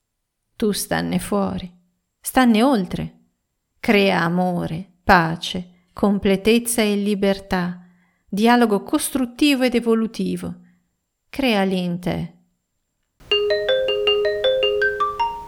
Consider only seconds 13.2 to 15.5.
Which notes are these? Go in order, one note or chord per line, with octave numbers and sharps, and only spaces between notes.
G#4
D#5
C5
G#4
G#4
D#5
C5
G#4
G6
D6
A#5